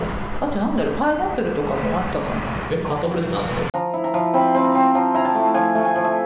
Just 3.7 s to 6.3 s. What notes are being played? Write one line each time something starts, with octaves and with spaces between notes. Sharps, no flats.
F3 A#5
E4
A#5
F3
C4 B5
C4
A#5
C4
F3 A#5
E4 A#5
A5
A3
F3 G#5
A3
G#5
F3
E5